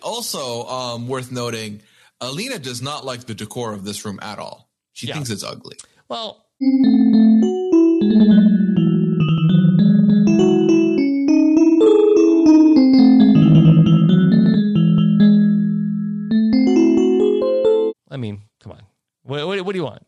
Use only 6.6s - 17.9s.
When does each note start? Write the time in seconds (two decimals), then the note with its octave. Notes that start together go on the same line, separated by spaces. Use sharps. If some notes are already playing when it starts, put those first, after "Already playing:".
Already playing: C4 C#4
6.84 A3
7.13 A3
7.43 F#4
7.72 E4
8.01 G#3
8.10 A3
8.20 G#3
8.31 F#3
8.77 E3
9.20 D#3
9.29 E3
9.38 D#3
9.49 F#3
9.79 G#3
10.10 G#3
10.27 E4
10.39 F#4
10.69 E4
10.98 C#4
11.28 D#4
11.57 E4
11.81 A4
11.86 G#4
12.17 E4
12.46 D#4
12.76 C4
12.93 C4
12.98 A3
13.20 G#3
13.35 D#3
13.42 E3
13.55 E3
13.65 D#3
13.86 E3
14.09 F#3
14.32 A3
14.46 A3
14.54 G#3
14.75 E3
14.98 E3
15.20 G#3
16.31 A3
16.53 C4
16.67 F#4
16.76 E4
16.97 F#4
17.20 G#4
17.42 C5
17.65 A4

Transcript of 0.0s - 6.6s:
Also, um, worth noting, Alina does not like the decor of this room at all. She Yeah. thinks it's ugly. Well,